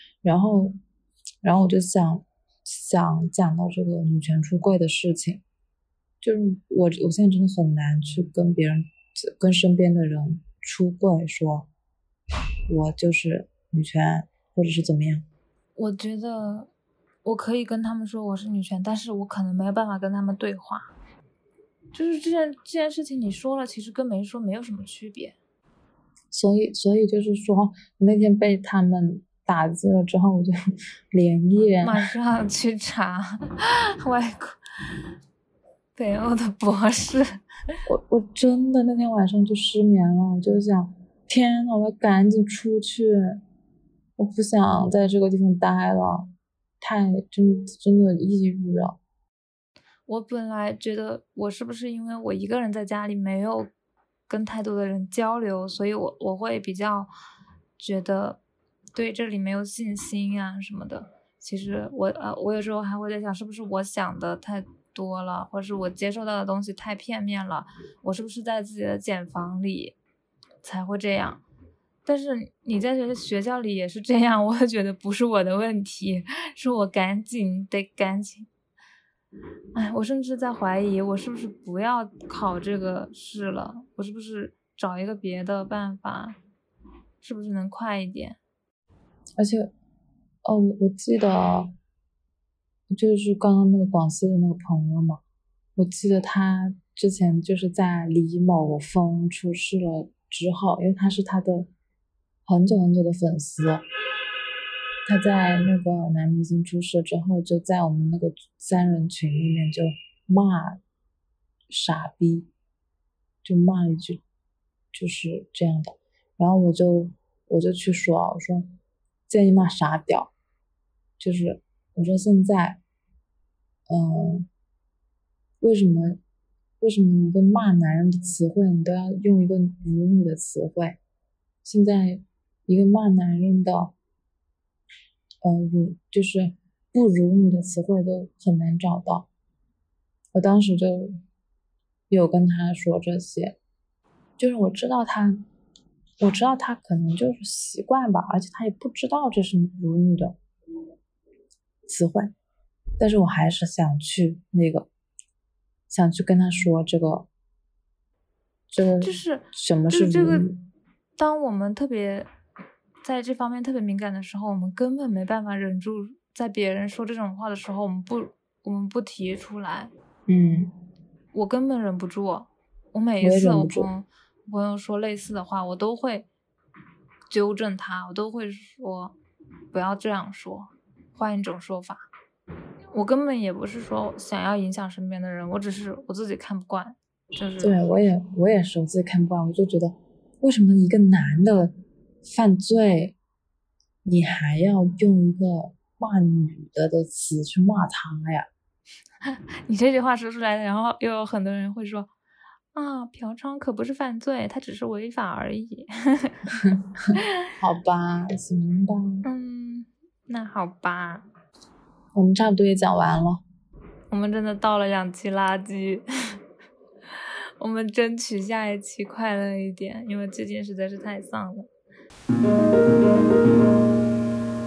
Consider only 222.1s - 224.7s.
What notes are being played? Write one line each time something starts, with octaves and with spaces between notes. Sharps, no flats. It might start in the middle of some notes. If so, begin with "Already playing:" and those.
A#2
G#3
D#4
A#4
A#2
G#3
D#4
A#4
A#2
G#3